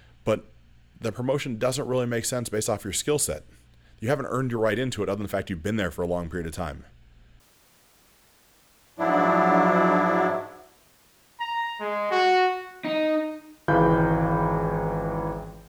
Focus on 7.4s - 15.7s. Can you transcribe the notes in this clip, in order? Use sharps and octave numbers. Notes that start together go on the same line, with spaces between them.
G#2 F3 F#3 D4 E4
A#5
G#3
F#4
D#4
G#1 C#2 E3 F5 B5 G6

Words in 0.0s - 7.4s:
but the promotion doesn't really make sense based off your skill set. You haven't earned your right into it other than the fact you've been there for a long period of time.